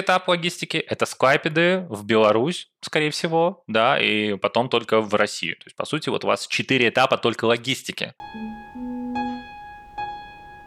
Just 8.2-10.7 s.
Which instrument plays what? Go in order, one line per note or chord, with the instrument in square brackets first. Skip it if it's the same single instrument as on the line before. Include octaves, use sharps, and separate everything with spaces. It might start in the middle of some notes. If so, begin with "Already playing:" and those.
Already playing: [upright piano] G#5 A5
[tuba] A3
B3
[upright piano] G#5
G#5